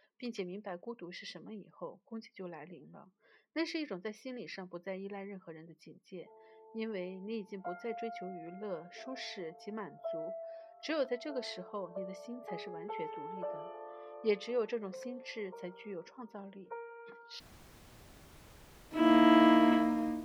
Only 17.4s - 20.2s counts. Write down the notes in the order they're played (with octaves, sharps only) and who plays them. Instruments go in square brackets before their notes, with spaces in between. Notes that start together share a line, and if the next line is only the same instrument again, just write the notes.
[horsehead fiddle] A#3 D#4 [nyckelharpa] E4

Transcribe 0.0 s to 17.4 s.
并且明白孤独是什么以后，空寂就来临了。那是一种在心理上不再依赖任何人的境界，因为你已经不再追求娱乐、舒适及满足。只有在这个时候，你的心才是完全独立的，也只有这种心智才具有创造力。